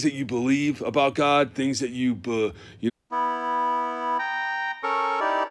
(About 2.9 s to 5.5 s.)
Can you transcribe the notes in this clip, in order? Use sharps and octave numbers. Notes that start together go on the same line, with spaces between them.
B3 E4
G5 A#5
C#4 A4 A#4 C#6
D#4 E4 G4 D5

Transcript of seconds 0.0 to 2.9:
that you believe about God, things that you uh, you